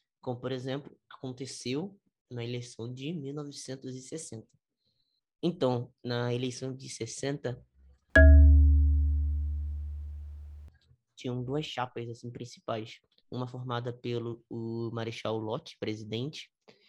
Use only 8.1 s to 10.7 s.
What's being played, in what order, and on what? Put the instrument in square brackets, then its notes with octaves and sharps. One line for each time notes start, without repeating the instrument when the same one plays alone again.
[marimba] D2 G#6